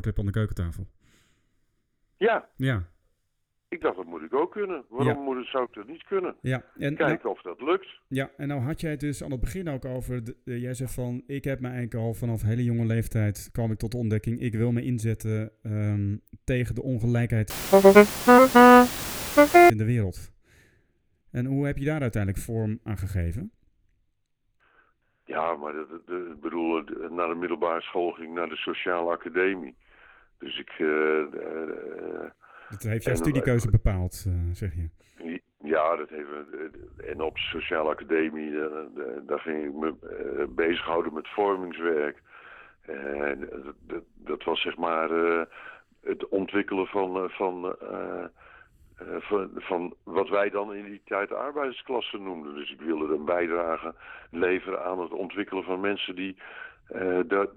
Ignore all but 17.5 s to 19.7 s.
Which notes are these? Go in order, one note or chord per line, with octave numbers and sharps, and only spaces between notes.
G3
G3
G#3
B3
C4
B3
D4
F4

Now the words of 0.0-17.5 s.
heb aan de keukentafel. Ja, Ja, ik dacht, dat moet ik ook kunnen. Waarom Ja. moet het, zou ik dat niet kunnen? ja. En, Kijken of dat lukt. Ja, en nou had jij het dus aan het begin ook over. de- eh, jij zegt van: Ik heb me eigenlijk al vanaf hele jonge leeftijd. kwam ik tot de ontdekking. Ik wil me inzetten ehm, tegen de ongelijkheid